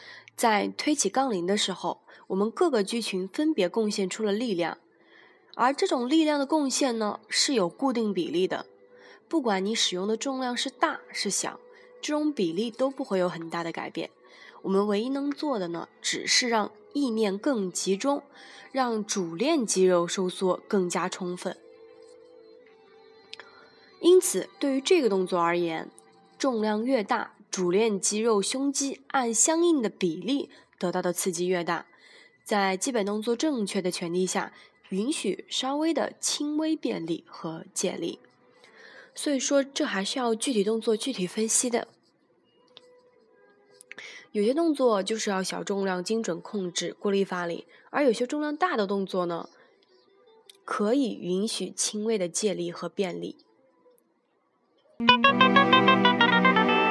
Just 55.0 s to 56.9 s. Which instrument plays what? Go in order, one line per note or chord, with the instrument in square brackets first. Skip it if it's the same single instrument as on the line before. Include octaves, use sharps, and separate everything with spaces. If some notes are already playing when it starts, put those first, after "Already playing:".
Already playing: [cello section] A#3
[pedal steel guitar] B4
[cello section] B2 G3 B3 E4 G4 [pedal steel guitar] C#5
[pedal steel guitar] C5
C#5
C5
C5
B4
[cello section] F#3 B3 D#4 G4 [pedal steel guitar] A#4
[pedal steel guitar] B4
A#4
C5
A4
A4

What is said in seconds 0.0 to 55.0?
在推起杠铃的时候，我们各个肌群分别贡献出了力量。而这种力量的贡献呢，是有固定比例的，不管你使用的重量是大是小，这种比例都不会有很大的改变。我们唯一能做的呢，只是让意念更集中，让主链肌肉收缩更加充分。因此，对于这个动作而言，重量越大，主链肌肉胸肌按相应的比例得到的刺激越大。在基本动作正确的前提下。允许稍微的轻微便利和借力，所以说这还是要具体动作具体分析的。有些动作就是要小重量精准控制孤立发力，而有些重量大的动作呢，可以允许轻微的借力和便利。